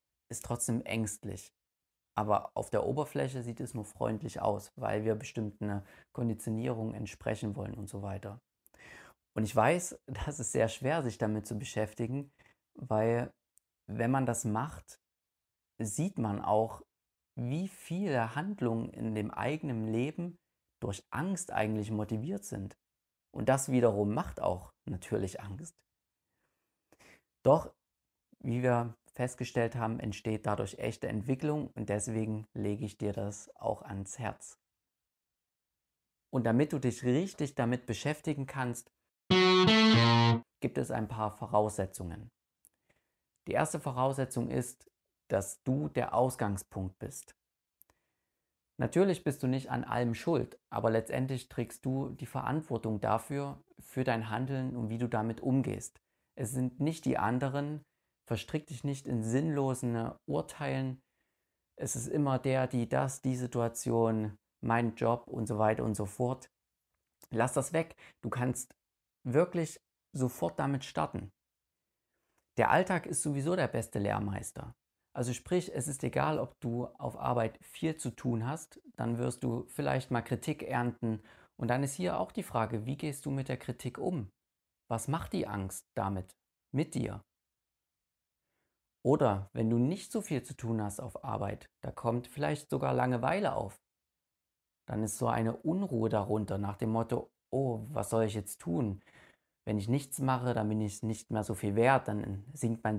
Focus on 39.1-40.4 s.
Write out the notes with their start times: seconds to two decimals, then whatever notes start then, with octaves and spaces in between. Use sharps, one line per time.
39.31 F#3
39.67 A3
39.94 A#2